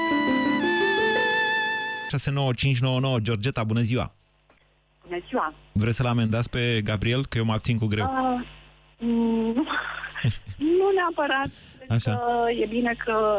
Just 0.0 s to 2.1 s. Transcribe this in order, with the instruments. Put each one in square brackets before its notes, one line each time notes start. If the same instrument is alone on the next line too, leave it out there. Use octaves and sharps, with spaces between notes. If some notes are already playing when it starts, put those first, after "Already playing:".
Already playing: [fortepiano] E4 [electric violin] B5
[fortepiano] D4
C4
D4
[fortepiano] F4 [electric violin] A5
[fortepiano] G4
A4
B4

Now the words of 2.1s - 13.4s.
Georgeta, bună ziua! Bună ziua! Vreți să-l amendați pe Gabriel? Că eu mă abțin cu greu. Uh, Mm, nu neapărat. Așa. Că e bine că